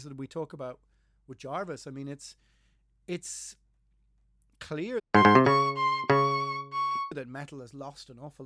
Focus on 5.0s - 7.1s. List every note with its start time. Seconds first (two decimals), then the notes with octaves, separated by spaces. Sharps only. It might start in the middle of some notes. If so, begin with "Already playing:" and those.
5.14 G#2 C6
5.25 G#2
5.35 C3
5.46 C#3 C#6
5.77 C6
6.10 C#3 C#6
6.72 C#6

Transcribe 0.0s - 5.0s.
that we talk about with Jarvis. I mean, it's it's clear